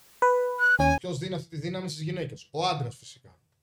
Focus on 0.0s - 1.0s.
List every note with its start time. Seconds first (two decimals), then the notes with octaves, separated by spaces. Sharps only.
0.22 B4
0.60 F#6
0.79 D#2 C#4 G#5